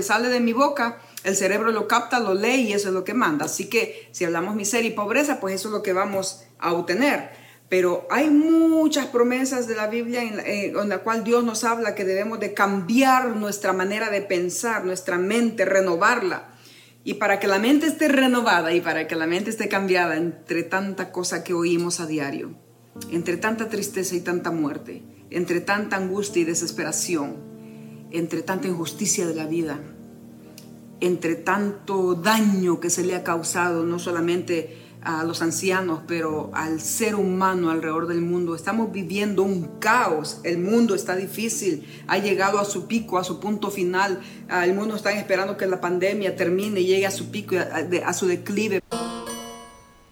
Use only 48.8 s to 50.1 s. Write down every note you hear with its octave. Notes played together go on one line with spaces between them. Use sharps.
F3 A#3 E4 F4
C#5 B5